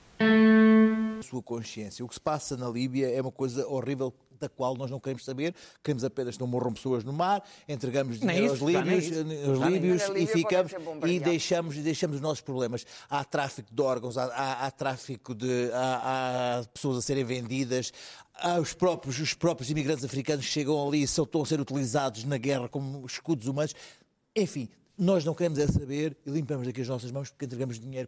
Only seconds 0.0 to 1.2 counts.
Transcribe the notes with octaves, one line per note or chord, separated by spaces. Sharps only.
A3